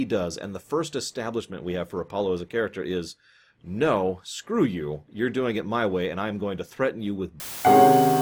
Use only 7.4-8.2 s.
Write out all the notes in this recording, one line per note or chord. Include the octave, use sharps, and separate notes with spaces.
C3 D#3 G#3 C#4 F#5